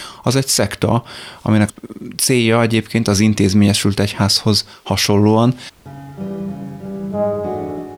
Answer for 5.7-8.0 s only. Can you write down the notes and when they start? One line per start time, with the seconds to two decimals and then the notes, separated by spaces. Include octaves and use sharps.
5.86 C#3
6.17 E3 G3
6.49 C#3
6.80 E3 G3
7.12 G#2 G#3
7.44 E3 A3 D4 F#4